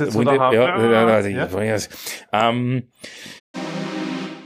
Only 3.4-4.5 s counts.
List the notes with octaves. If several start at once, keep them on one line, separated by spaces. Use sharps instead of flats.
E3 F#3 G3 C4 D#4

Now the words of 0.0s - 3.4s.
wollen wir, ja, Ja, ähm,